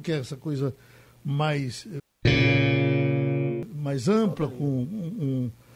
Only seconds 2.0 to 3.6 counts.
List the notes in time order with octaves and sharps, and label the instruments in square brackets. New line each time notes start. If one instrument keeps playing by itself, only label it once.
[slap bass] A#2 C#3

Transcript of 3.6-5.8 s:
mais ampla, com um,